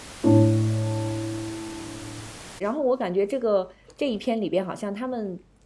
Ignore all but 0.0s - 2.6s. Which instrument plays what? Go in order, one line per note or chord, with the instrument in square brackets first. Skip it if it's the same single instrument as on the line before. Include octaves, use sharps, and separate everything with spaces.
[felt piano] A2 D4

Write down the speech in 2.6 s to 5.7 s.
然后我感觉这个这一篇里边好像他们